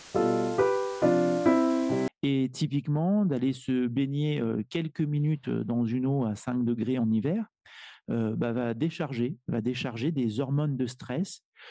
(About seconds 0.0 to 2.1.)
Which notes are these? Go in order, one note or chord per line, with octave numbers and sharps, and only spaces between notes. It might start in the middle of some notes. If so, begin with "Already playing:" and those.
B2 G3 F4 A4
G4 B4
C3 F3 D4 F4
C4 E4
C3 G3